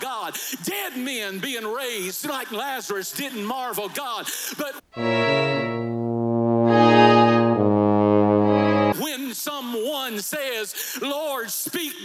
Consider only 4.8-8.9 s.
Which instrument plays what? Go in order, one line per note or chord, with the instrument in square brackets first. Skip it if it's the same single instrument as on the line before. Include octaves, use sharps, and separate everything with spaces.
[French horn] A#2 [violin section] E4 A#4 C#5 E5
[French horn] C#3
A#2
[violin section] D#4 G#4 D#5 G#5
[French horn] G#2
[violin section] C#4 E4 G#4 D#5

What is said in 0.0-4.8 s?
God. Dead men being raised like Lazarus didn't marvel God. But